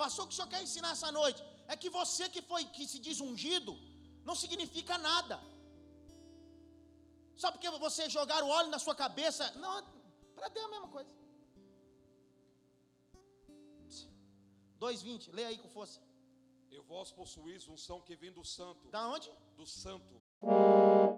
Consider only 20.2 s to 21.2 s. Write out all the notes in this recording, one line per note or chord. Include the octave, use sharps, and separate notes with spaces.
G3 G#3 A#3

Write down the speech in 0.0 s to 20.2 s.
Passou o que o senhor quer ensinar essa noite? É que você que foi, que se diz ungido, não significa nada. Só porque você jogar o óleo na sua cabeça, não, para Deus é a mesma coisa. 2,20, leia aí com força. Eu vós possuís unção que vem do santo. Da onde? Do santo.